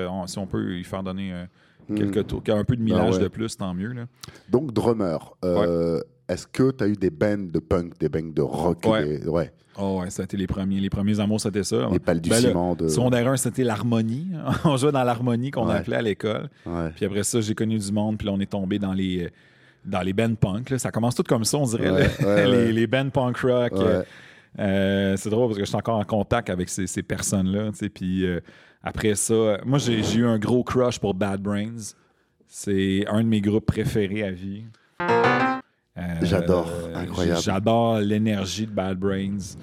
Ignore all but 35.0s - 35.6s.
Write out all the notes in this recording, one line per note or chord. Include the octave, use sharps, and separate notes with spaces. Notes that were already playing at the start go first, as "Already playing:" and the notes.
Already playing: F3
A#2 A#3
C2 B3
C4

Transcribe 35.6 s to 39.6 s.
Euh, J'adore. euh, Incroyable. J'adore l'énergie de Bad Brains.